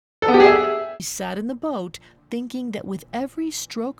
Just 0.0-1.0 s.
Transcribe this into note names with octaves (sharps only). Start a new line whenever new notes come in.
A4
B3
G4
G#4
E5